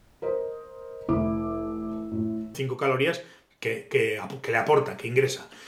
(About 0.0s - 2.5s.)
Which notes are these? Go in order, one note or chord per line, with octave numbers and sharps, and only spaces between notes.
A#4 C5 D#5
F1 E4 D6
A2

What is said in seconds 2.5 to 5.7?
5 calorías que, le aporta, que ingresa.